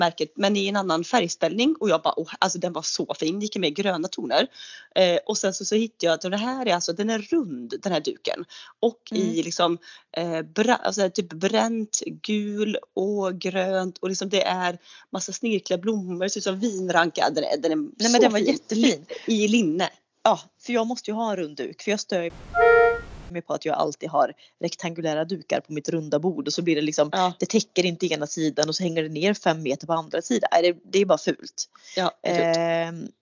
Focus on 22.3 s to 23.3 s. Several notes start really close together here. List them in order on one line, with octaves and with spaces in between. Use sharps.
F5 A4 A#4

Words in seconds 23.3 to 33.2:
mig på att jag alltid har rektangulära dukar på mitt runda bord och så blir det liksom Ja, det täcker inte ena sidan och så hänger det ner fem meter på andra sidan. Nej, det, det är bara fult. ja, fult. Eh,